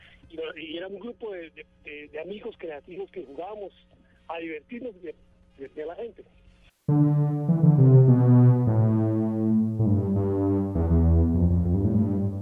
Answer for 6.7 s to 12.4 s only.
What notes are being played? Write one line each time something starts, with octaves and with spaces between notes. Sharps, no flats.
D3
E3
D3
C3
B2
A2
A2
G2
G2
E2
E2
F2
F2
F2
G2
A2
G2